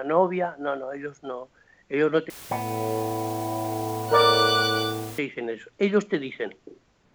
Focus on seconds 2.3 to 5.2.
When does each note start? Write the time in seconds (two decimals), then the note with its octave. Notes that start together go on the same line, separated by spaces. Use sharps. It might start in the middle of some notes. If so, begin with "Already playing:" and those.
2.51 A2 B3
4.11 A#4 D5 D6 F#6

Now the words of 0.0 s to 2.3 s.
novia. No, no, ellos no. Ellos no te